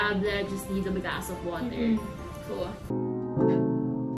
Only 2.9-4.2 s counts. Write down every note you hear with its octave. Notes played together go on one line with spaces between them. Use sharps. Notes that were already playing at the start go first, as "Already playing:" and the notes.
Already playing: B2 G#3 C4 D#4
C3 D#3 F#3 A3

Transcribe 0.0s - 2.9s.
tablet, just need a glass of water. Mhm. So,